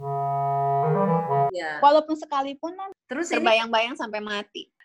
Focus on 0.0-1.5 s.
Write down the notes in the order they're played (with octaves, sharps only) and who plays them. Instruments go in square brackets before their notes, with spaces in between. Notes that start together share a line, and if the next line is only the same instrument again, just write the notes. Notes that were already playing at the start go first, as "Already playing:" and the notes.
Already playing: [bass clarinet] C#3
D#3
G3
E3
C#3